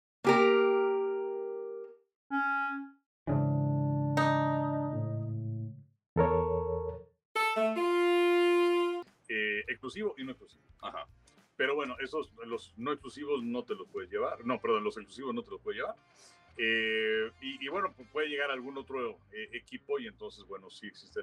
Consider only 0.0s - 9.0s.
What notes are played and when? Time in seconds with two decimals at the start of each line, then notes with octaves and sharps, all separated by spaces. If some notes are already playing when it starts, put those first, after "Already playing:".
0.24 A#3 G4 A#4
2.31 C#4
3.27 G#2 C#3 E3 D4
4.17 D4 D#4
4.92 A2
6.16 E2 A4 A#4 C#5
7.34 A4
7.55 A3
7.75 F4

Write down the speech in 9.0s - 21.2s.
eh, exclusivo y no exclusivo. Ajá. Pero bueno, esos, los no exclusivos no te los puedes llevar. No, perdón, los exclusivos no te los puedes llevar. Eh, y, y bueno, puede llegar algún otro eh, equipo y entonces, bueno, sí existe